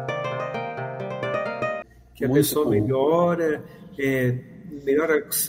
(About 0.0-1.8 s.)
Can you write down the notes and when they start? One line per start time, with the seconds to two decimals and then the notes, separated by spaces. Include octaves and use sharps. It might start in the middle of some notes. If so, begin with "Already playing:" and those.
Already playing: C3 A#3 F5
0.08 D#3 D5
0.24 C5
0.31 C3
0.40 D#5
0.54 A#3 G5
0.77 C3
1.00 G3
1.10 C5
1.23 C3 D5
1.34 D#5
1.45 A#3 F5
1.62 D#5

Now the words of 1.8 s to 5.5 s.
Que a Muito pessoa bom. melhora, é, melhora